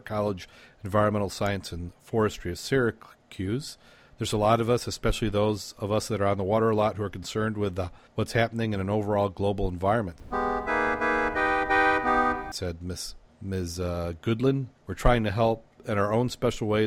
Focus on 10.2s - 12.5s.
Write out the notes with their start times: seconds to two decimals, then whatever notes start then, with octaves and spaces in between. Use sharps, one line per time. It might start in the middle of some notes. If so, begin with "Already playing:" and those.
10.31 G#3 B3 G4
10.66 A#3 D#4 G#4 B4 E5
11.00 A#3 D#4 G#4 B4 E5
11.35 D#4 G4 B4 D#5 G5
11.69 D#4 G4 B4 D#5 G5
12.04 B3 D#4 G4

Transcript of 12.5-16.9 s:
said Ms. Uh, Goodland. We're trying to help in our own special way,